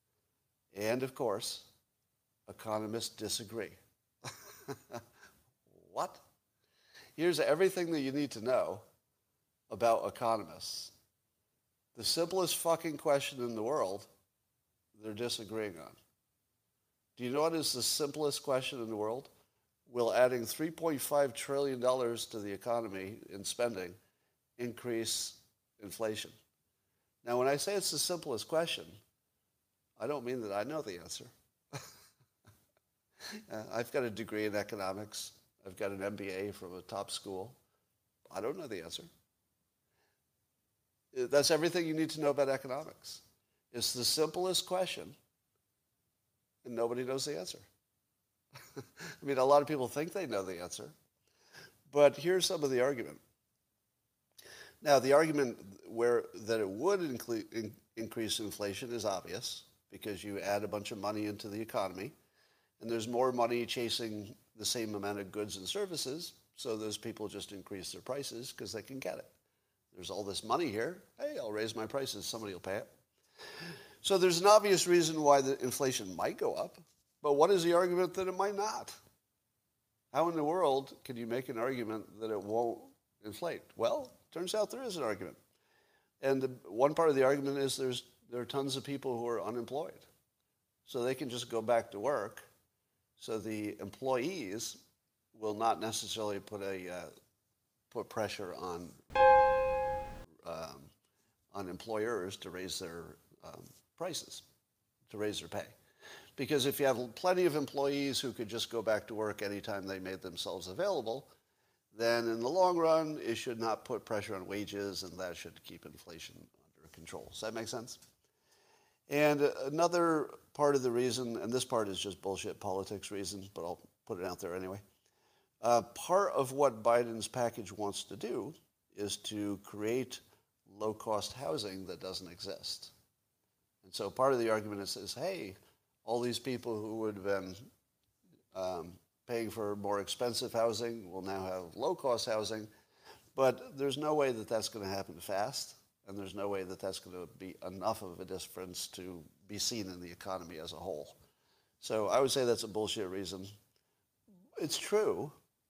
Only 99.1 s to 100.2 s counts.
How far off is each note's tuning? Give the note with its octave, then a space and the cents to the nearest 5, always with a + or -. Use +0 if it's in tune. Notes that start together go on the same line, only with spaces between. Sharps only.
C5 +0 G#5 +0